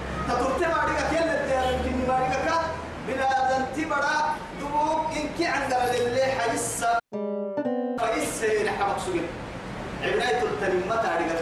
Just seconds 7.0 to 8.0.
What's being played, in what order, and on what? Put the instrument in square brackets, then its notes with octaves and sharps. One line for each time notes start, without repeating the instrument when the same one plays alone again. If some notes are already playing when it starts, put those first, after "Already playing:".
[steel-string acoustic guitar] G3 [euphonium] G#3
[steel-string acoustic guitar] D4
[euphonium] B3 [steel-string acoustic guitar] C4